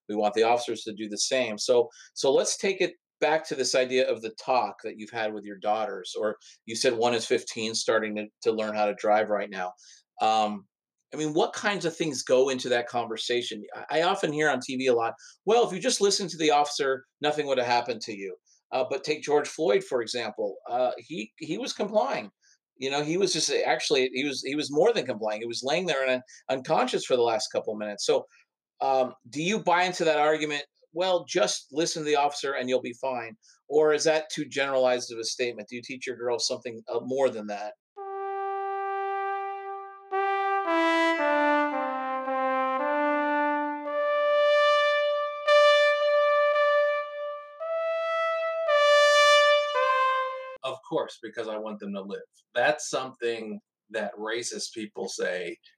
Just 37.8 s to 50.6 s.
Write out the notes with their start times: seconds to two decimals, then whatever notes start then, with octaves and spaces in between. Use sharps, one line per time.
37.98 G4
40.12 G4
40.66 E4
41.19 D4
41.73 C4
42.26 C4
42.79 D4
43.87 D5
45.47 D5
46.01 D5
46.54 D5
47.61 E5
48.68 D5
49.75 C5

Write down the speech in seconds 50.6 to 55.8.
Of course, because I want them to live. That's something that racist people say